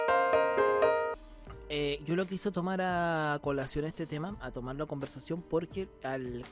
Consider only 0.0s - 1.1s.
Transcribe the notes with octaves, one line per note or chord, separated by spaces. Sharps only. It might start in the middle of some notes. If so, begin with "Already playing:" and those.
Already playing: A#4 D#5
C5 F5
A#4 D#5
G#4 C5
A#4 D#5